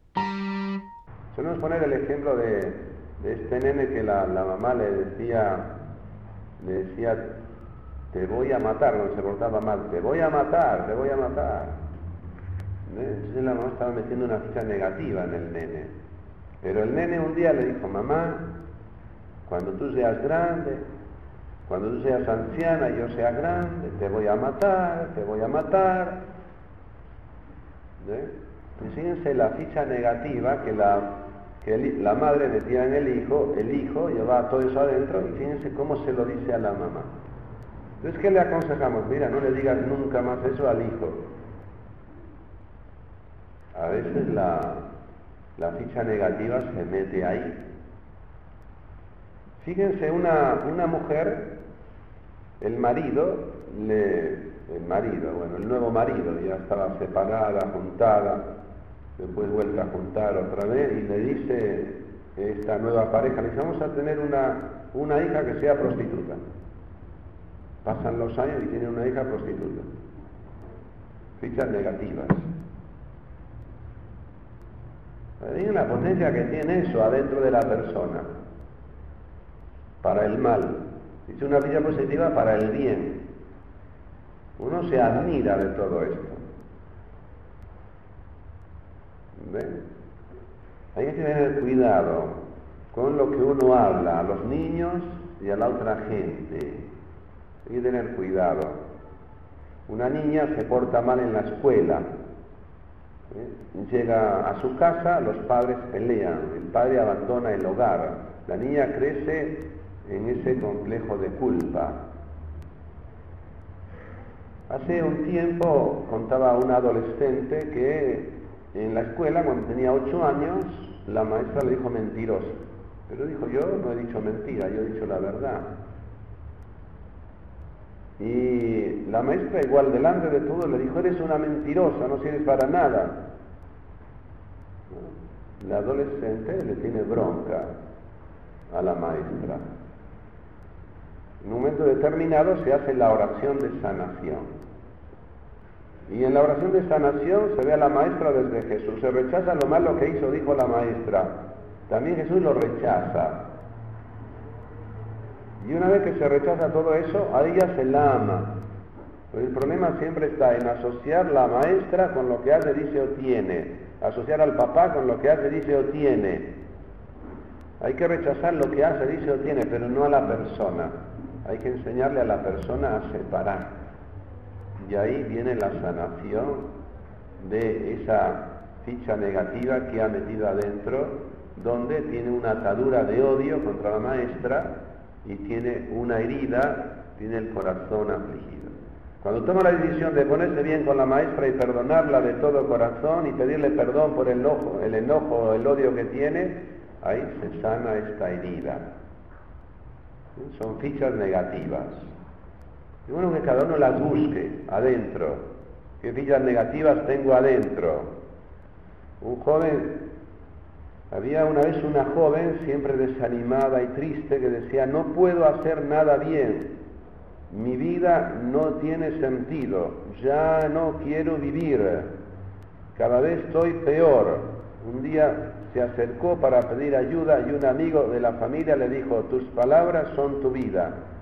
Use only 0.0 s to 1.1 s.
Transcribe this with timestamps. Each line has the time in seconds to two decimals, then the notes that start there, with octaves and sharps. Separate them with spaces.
0.17 G3 A#5